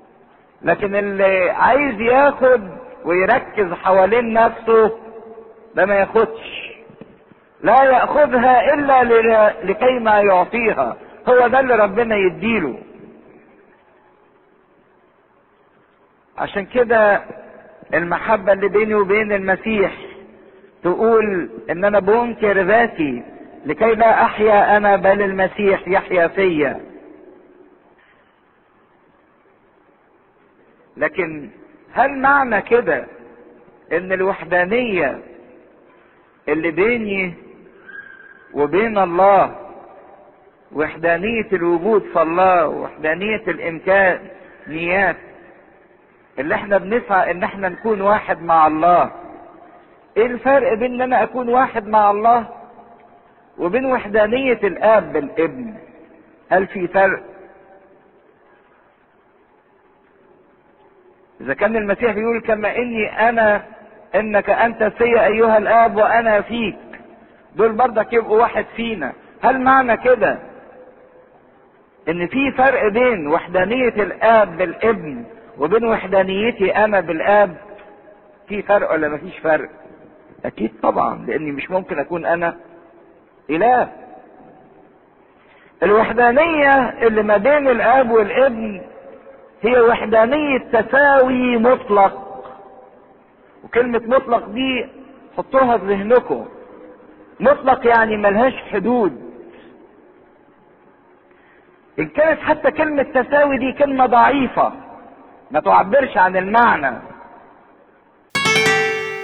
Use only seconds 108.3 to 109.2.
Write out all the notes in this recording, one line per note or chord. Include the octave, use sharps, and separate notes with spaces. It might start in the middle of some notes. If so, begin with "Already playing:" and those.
C#5
A4
G5
G4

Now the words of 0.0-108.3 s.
لكن اللي عايز ياخد ويركز حوالين نفسه ده ما ياخدش. لا يأخذها إلا لكي ما يعطيها. هو ده اللي ربنا يديله. عشان كده المحبة اللي بيني وبين المسيح تقول إن أنا بنكر ذاتي لكي لا أحيا أنا بل المسيح يحيا فيا. لكن هل معنى كده إن الوحدانية اللي بيني وبين الله وحدانية الوجود في الله وحدانية الإمكانيات اللي إحنا بنسعى ان إحنا نكون واحد مع الله. إيه الفرق بين إن أنا أكون واحد مع الله وبين وحدانية الآب بالابن؟ هل في فرق؟ إذا كان المسيح بيقول كما إني أنا إنك أنت في أيها الآب وأنا فيك. دول برضك يبقوا واحد فينا. هل معنى كده؟ إن في فرق بين وحدانية الآب بالابن وبين وحدانيتي أنا بالآب في فرق ولا مفيش فرق؟ أكيد طبعا لأني مش ممكن أكون أنا إله. الوحدانية اللي ما بين الآب والابن هي وحدانية تساوي مطلق. وكلمة مطلق دي حطوها في ذهنكم. مطلق يعني ملهاش حدود. إن كانت حتى كلمة تساوي دي كلمة ضعيفة. ما تعبرش عن المعنى.